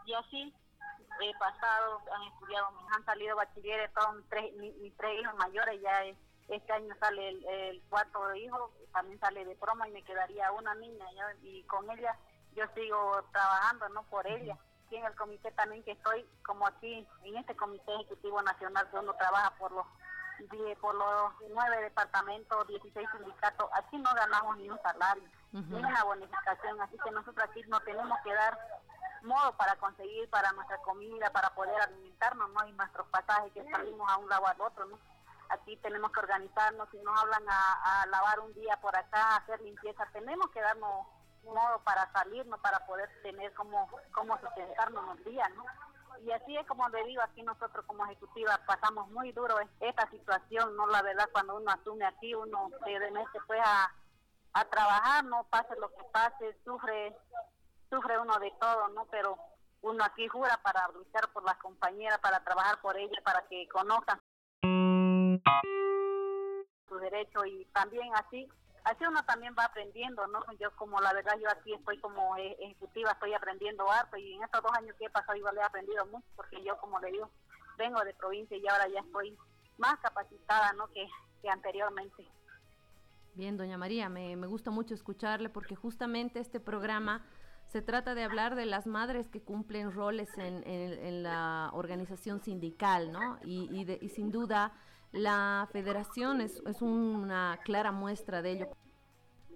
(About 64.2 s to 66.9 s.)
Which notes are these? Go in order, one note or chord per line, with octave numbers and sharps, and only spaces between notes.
F#3
F5 G#5 B5 C#6 D#6
G4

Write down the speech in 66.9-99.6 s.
sus derechos y también así, así uno también va aprendiendo, ¿no? Yo como la verdad yo aquí estoy como e-, ejecutiva, estoy aprendiendo harto y en estos dos años que he pasado igual he aprendido mucho porque yo como le digo, vengo de provincia y ahora ya estoy más capacitada, ¿no? Que, que anteriormente. Bien, doña María, me, me gusta mucho escucharle porque justamente este programa se trata de hablar de las madres que cumplen roles en, en, la organización sindical, ¿no? Y, y, y, sin duda la federación es, es una clara muestra de ello.